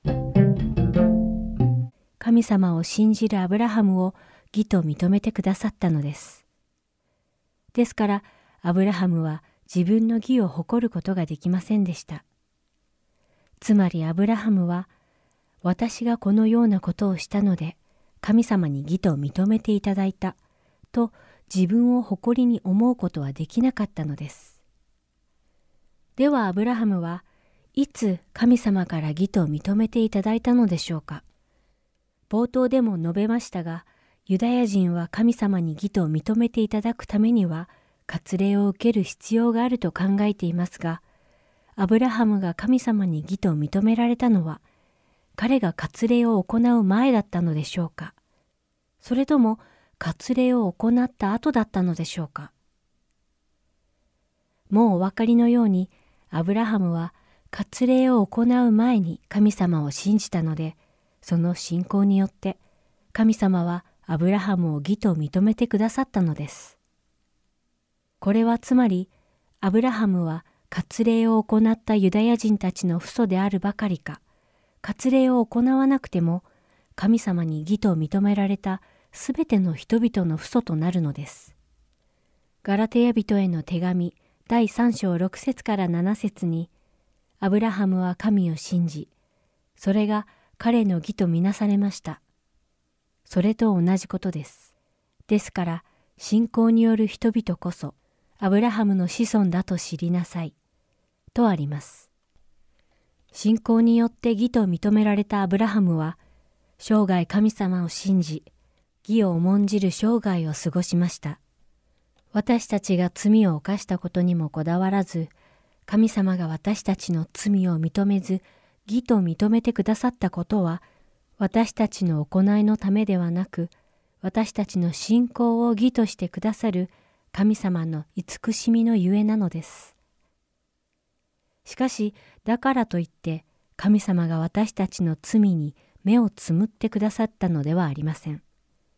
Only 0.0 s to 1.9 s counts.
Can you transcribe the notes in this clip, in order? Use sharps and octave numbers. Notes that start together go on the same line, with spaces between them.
E1 C2 C#3 C4
C3 D#3 G3 G#3
F1 C#2
B1 E2 A#2
D1 F3 A3
B2 B3 C4